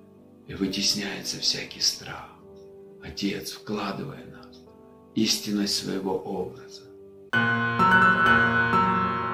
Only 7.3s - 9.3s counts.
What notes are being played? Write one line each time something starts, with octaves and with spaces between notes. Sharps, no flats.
A#2 F#6
F#3 E6
F#6
E6
A#2 F#6
F#3 E6